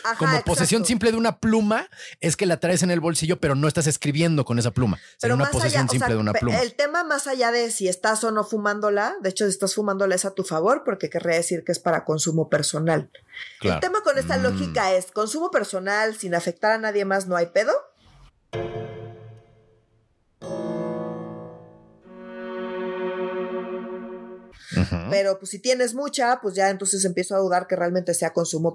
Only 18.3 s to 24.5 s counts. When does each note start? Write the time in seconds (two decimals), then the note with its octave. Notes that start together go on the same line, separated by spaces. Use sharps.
18.53 A2 C#3 F3
20.42 A1 B2 F3 C#5
22.07 F#3 A#3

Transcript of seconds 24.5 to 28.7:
Pero pues si tienes mucha, pues ya entonces empiezo a dudar que realmente sea consumo